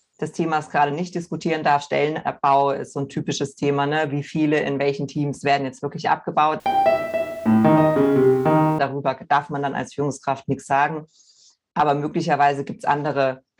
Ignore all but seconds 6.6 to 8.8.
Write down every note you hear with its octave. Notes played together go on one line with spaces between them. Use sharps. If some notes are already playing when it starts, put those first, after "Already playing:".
G5
E5
E5
A2
D#3
D#5
C#3
C3
D#3